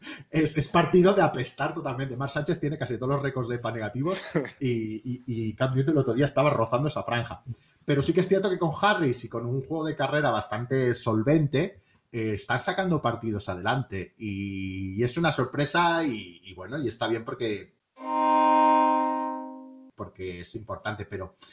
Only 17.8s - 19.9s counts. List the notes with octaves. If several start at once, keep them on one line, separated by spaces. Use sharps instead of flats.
C4 D#4